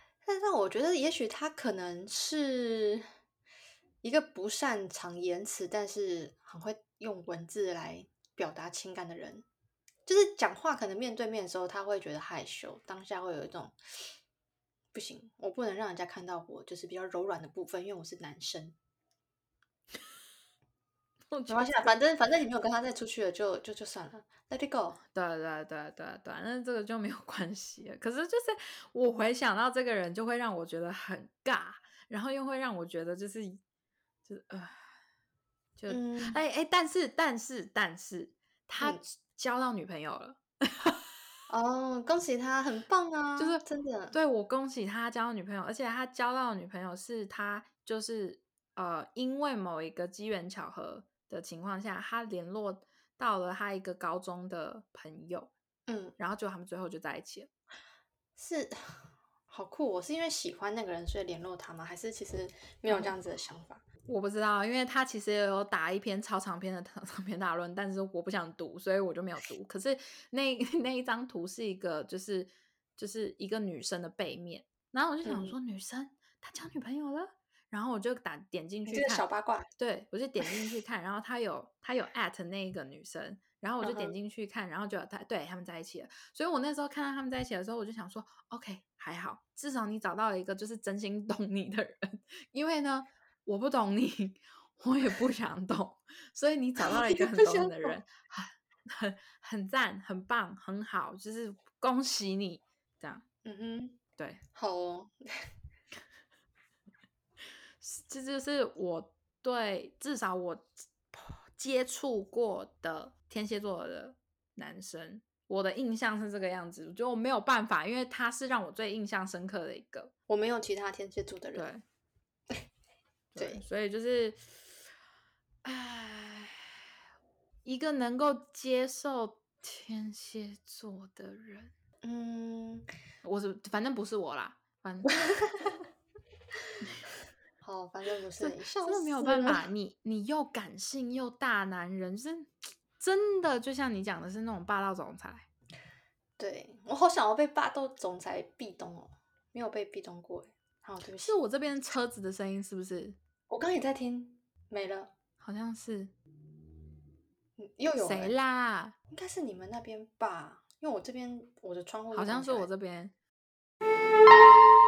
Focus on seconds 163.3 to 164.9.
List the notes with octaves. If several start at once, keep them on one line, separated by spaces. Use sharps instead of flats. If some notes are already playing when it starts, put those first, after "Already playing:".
A4
A#5 C6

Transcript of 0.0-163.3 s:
但是我觉得，也许他可能是一个不擅长言辞，但是很会用文字来表达情感的人。就是讲话可能面对面的时候，他会觉得害羞，当下会有一种不行，我不能让人家看到我就是比较柔软的部分，因为我是男生。没关系，反正反正你没有跟他再出去了，就就就算了，Let it go。对对对对对，那这个就没有 关系了。可是就是我回想到这个人，就会让我觉得很尬，然后又会让我觉得就是就是呃，就哎哎，但是但是但是他交到女朋友了，哦，恭喜他，很棒啊！就是真的，对我恭喜他交到女朋友，而且他交到的女朋友是他就是呃，因为某一个机缘巧合。的情况下，他联络到了他一个高中的朋友，嗯，然后就他们最后就在一起了，是好酷。我是因为喜欢那个人所以联络他吗？还是其实没有这样子的想法？我不知道，因为他其实也有打一篇超长篇的 长篇大论，但是我不想读，所以我就没有读。可是那 那一张图是一个，就是就是一个女生的背面，然后我就想说，女生她交女朋友了。然后我就打点进去看小八卦，对我就点进去看，然后他有他有 at 那一个女生，然后我就点进去看，然后就他对他们在一起了。所以我那时候看到他们在一起的时候，我就想说，OK 还好，至少你找到了一个就是真心懂你的人。因为呢，我不懂你，我也不想懂，所以你找到了一个很懂的人，很很很赞，很棒，很好，就是恭喜你这样。嗯嗯，对，好哦。这就是我对至少我接触过的天蝎座的男生，我的印象是这个样子。我觉得我没有办法，因为他是让我最印象深刻的一个。我没有其他天蝎座的人，对，对，所以就是，唉，一个能够接受天蝎座的人，嗯，我是反正不是我啦，反正。好，反正不是，真的没有办法。你你又感性又大男人，是真的，就像你讲的是那种霸道总裁。对我好想要被霸道总裁壁咚哦，没有被壁咚过好，对不起，是我这边车子的声音是不是？我刚也在听，没了，好像是。又有谁啦？应该是你们那边吧，因为我这边我的窗户好像是我这边，